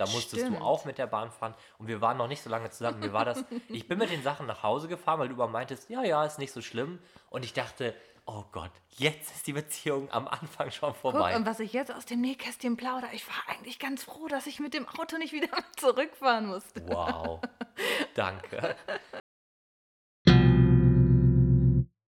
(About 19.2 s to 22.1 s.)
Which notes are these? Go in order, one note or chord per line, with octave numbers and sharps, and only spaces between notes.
C2 B2 F3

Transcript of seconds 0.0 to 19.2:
Da musstest Stimmt. du auch mit der Bahn fahren. Und wir waren noch nicht so lange zusammen. Mir war das. Ich bin mit den Sachen nach Hause gefahren, weil du über meintest, ja, ja, ist nicht so schlimm. Und ich dachte, oh Gott, jetzt ist die Beziehung am Anfang schon Guck, vorbei. und was ich jetzt aus dem Nähkästchen plaudere, ich war eigentlich ganz froh, dass ich mit dem Auto nicht wieder zurückfahren musste. Wow. Danke.